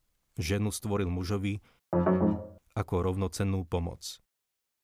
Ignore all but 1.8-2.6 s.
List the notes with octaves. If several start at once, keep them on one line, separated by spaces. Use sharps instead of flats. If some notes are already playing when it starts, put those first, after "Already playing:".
F2
F#2
F2 G#2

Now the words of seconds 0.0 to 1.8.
Ženu stvoril mužovi